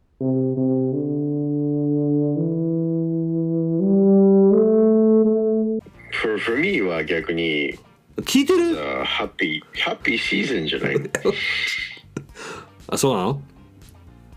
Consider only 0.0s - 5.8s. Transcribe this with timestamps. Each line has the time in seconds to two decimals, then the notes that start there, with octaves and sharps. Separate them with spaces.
0.21 C3
0.57 C3
0.93 D3
2.37 E3
3.81 G3
4.53 A3
5.25 A3